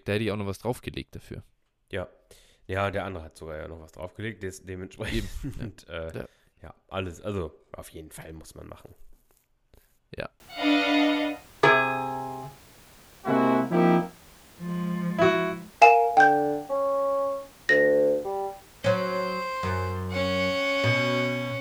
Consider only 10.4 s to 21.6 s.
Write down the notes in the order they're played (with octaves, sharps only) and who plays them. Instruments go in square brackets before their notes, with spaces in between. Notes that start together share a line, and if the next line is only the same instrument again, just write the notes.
[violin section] D4 B4 D#5 F5 F#5
[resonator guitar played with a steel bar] C3 G#4
[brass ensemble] C3 G#3 A#3 C4 E4 F#4
F3 A#3 C4 D#4 E4 G4
[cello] F3 G#3
[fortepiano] E4 F#4
[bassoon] A#4 [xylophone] F5 G#5 E7
[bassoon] D3 [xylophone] G5 G6
[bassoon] C#4
[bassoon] D2 [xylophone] A#6
[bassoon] G3
[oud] F#3 C#4 [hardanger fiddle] C5
[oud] F#2
[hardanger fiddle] C#4 F#5
[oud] B2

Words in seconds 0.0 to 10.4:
Da hätte ich auch noch was draufgelegt dafür. Ja. Ja, der andere hat sogar ja noch was draufgelegt, des, dementsprechend. Und, äh, ja. ja, alles, also auf jeden Fall muss man machen.